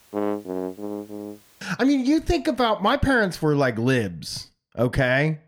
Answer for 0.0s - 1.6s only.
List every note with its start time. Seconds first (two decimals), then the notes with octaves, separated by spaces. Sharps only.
0.13 G#2
0.45 F#2
0.78 G#2
1.09 G#2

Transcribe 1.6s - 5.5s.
I mean, you think about my parents were like libs, okay?